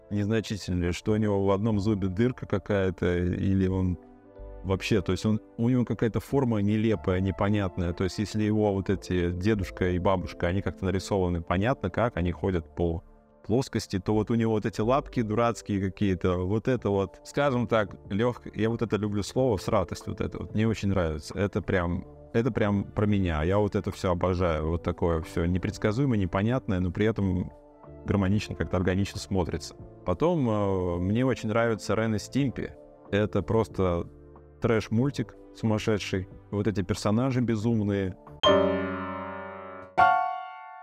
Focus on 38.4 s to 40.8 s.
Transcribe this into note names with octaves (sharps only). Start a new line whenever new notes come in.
F#2 G3 D5 D#5 C6 G7
F5 F#5 A5 C#6 F6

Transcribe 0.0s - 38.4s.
незначительные, что у него в одном зубе дырка какая-то, или он вообще, то есть он, у него какая-то форма нелепая, непонятная, то есть если его вот эти дедушка и бабушка, они как-то нарисованы понятно как, они ходят по плоскости, то вот у него вот эти лапки дурацкие какие-то, вот это вот, скажем так, легко, я вот это люблю слово, сратость вот это вот, мне очень нравится, это прям, это прям про меня, я вот это все обожаю, вот такое все непредсказуемое, непонятное, но при этом гармонично, как-то органично смотрится. Потом э, мне очень нравится Рен и Стимпи, это просто трэш-мультик сумасшедший, вот эти персонажи безумные,